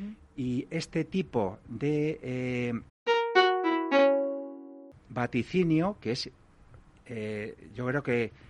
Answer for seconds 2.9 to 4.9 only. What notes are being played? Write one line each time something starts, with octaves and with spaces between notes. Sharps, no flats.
A#4
F#4
E4
C#4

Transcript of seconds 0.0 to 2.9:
Y este tipo de eh,